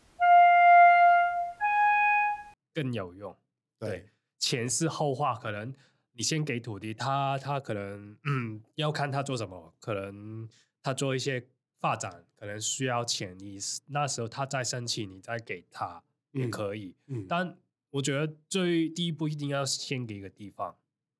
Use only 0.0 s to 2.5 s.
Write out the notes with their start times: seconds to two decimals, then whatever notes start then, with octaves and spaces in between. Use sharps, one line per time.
0.21 F5
1.61 G#5